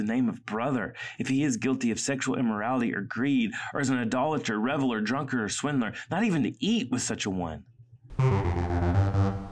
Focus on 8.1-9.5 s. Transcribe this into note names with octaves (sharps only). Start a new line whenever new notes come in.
C3
G2
F2
F2
F2
F2
G2
G2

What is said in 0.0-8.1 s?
name of brother, if he is guilty of sexual immorality or greed, or is an idolater, reveler, drunkard, or swindler, not even to eat with such a one.